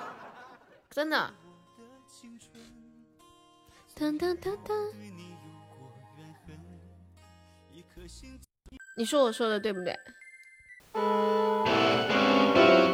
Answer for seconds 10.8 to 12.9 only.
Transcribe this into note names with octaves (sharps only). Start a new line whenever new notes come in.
G#3 A4 B4
C2 A#2 E4 A4 F#5
G2 G#3 C4 C#4
F#3 C4 E4 F4 G4 C#5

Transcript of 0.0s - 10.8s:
真的。你说我说的对不对？